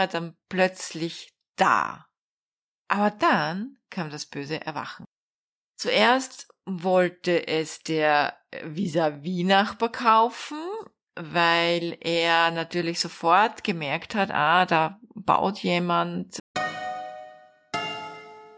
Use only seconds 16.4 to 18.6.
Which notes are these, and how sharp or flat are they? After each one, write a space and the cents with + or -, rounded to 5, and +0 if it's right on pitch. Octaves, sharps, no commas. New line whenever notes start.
D#5 -10 F#5 +0
A4 -35 F5 +0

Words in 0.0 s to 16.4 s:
er dann plötzlich da. Aber dann kam das böse Erwachen. Zuerst wollte es der Vis-à-vis-Nachbar kaufen, weil er natürlich sofort gemerkt hat, ah, da baut jemand